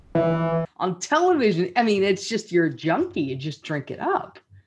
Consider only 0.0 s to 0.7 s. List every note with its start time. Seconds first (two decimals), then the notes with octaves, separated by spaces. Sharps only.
0.15 E3